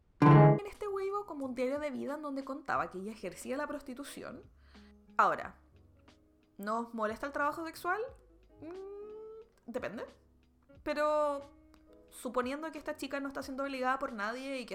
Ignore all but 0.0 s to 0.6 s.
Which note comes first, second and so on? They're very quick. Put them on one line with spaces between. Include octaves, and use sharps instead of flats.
D3 E3 G#3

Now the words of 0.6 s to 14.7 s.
en este Weibo como un diario de vida en donde contaba que ella ejercía la prostitución. Ahora, ¿nos molesta el trabajo sexual? Mm, depende. Pero suponiendo que esta chica no está siendo obligada por nadie y que